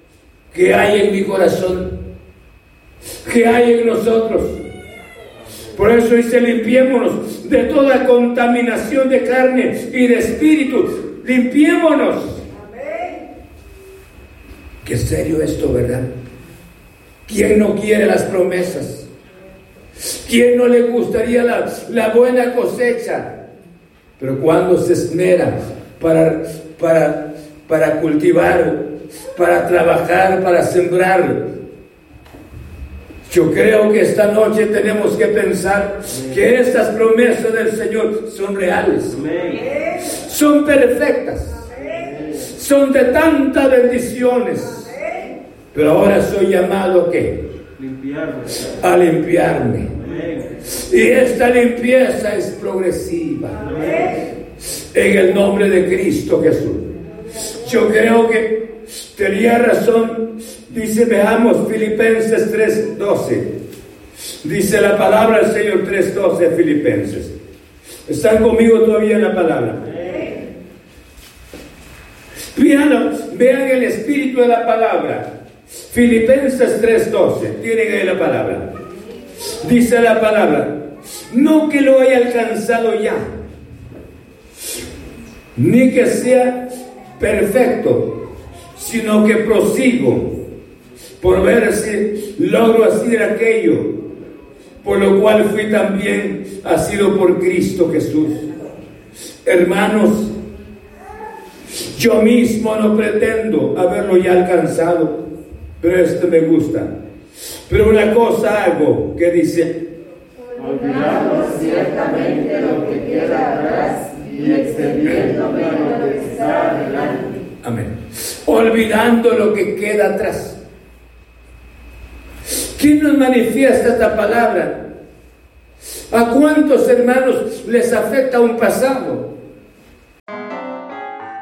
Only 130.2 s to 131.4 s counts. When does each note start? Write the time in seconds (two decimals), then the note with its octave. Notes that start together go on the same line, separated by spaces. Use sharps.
130.28 B2 G#3 E5
130.50 F#3 C4 D4 E5
130.89 C#4 G#4 G5
131.20 A2 G5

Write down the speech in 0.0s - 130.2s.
que hay en mi corazón, que hay en nosotros. Por eso dice, limpiémonos de toda contaminación de carne y de espíritu, limpiémonos. Qué serio esto, ¿verdad? ¿Quién no quiere las promesas? ¿Quién no le gustaría la, buena cosecha? Pero cuando se esmera para, para, para cultivar, para trabajar, para sembrar, yo creo que esta noche tenemos que pensar que estas promesas del Señor son reales. Son perfectas. Son de tantas bendiciones. Pero ahora soy llamado ¿qué? A limpiarme. Y esta limpieza es progresiva. En el nombre de Cristo Jesús. Yo creo que tenía razón Dice, veamos Filipenses 3:12. Dice la palabra del Señor 3:12 Filipenses. ¿Están conmigo todavía en la palabra? Vean, vean el espíritu de la palabra. Filipenses 3:12. Tienen ahí la palabra. Dice la palabra, no que lo haya alcanzado ya, ni que sea perfecto, sino que prosigo por ver si logro hacer aquello, por lo cual fui también sido por Cristo Jesús. Hermanos, yo mismo no pretendo haberlo ya alcanzado, pero esto me gusta. Pero una cosa hago que dice, olvidando ciertamente lo que queda atrás y extendiéndome a lo que está adelante. Amén. Olvidando lo que queda atrás. ¿Quién nos manifiesta esta palabra? ¿A cuántos hermanos les afecta un pasado?